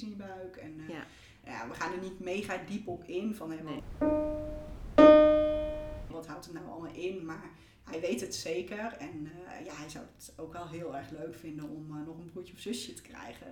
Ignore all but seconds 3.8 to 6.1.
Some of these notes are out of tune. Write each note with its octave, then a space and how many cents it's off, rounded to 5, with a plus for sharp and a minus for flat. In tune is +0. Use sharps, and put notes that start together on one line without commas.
D#4 -40
D#4 -35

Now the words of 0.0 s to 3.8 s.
in je buik. En Ja. ja, we gaan er niet mega diep op in van Nee.